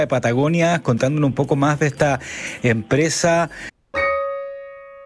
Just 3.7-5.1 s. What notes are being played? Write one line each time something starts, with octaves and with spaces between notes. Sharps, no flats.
C#5 D#6 A#6 C#7